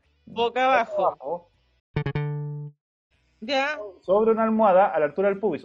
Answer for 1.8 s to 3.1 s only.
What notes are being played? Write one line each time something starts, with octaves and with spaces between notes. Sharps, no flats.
D3
C#3
D3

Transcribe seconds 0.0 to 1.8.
Boca abajo. abajo